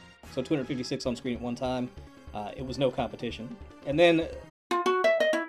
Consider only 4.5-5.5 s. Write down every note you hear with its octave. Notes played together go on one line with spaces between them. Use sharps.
F4
F#4
E5
D#5
E4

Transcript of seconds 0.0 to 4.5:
so 256 on screen at one time. it was no competition. And then